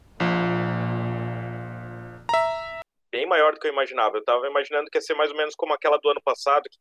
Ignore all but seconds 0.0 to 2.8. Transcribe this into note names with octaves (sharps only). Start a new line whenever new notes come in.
A#1 A#2 F3
E5 A#5